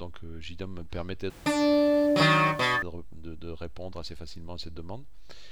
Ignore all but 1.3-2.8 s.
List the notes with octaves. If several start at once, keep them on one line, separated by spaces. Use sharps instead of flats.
D4
D#3 F#3
B2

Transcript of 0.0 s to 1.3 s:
donc euh, JDOM me permettait